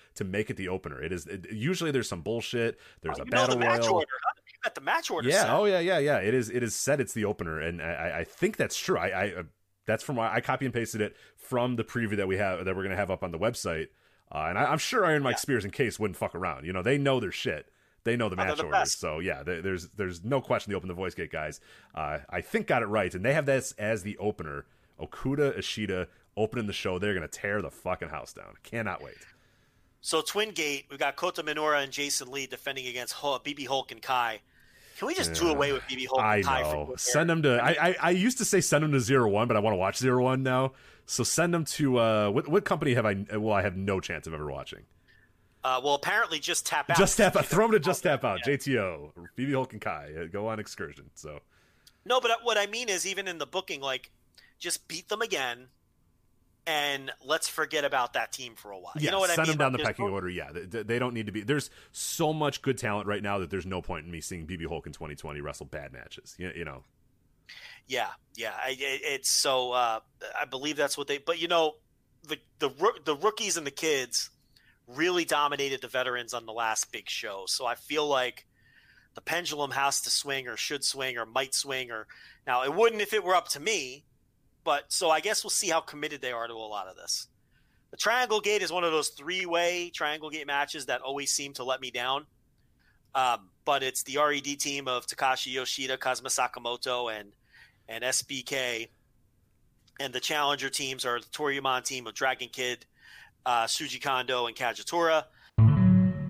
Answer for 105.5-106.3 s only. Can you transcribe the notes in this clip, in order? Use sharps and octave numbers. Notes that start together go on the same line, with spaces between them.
A2
D3
F#3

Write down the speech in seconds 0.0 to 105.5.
to make it the opener. It is. It, usually there's some bullshit. There's Oh, a battle the match royal. order. huh? You got the match order. Yeah. set. Oh yeah. Yeah. Yeah. It is. It is said it's the opener, and I, I- think that's true. I, I that's from I copy and pasted it from the preview that we have that we're gonna have up on the website. Uh, and I, I'm sure Iron Mike Spears and Case wouldn't fuck around. You know, they know their shit. They know the match the orders. best. So yeah, there- there's there's no question they open the voice gate guys. Uh, I think got it right, and they have this as the opener. Okuda Ishida opening the show. They're gonna tear the fucking house down. Cannot wait. So Twin Gate, we've got Kota Minoura and Jason Lee defending against BB Hulk and Kai. Can we just do away with BB Hulk I and Kai? know. Send them to. I, I I used to say send them to zero one, but I want to watch zero one now. So send them to. Uh, what what company have I? Well, I have no chance of ever watching. Uh, well, apparently, just tap out. Just tap out. Throw him to just tap out. JTO, BB Hulk and Kai uh, go on excursion. So No, but what I mean is, even in the booking, like, just beat them again, and let's forget about that team for a while. yeah, you know what I mean? send them down the pecking order. Yeah, they, they don't need to be. There's so much good talent right now that there's no point in me seeing BB Hulk in 2020 wrestle bad matches. You, you know. Yeah, yeah. I, it, it's so. Uh, I believe that's what they. But you know, the the the rookies and the kids really dominated the veterans on the last big show. So I feel like the pendulum has to swing, or should swing, or might swing, or now it wouldn't if it were up to me. But so I guess we'll see how committed they are to a lot of this. The Triangle Gate is one of those three way Triangle Gate matches that always seem to let me down. Um, but it's the RED team of Takashi Yoshida, Kazuma Sakamoto, and and SBK. And the challenger teams are the Toryumon team of Dragon Kid, uh, Shuji Kondo, and Kagetora.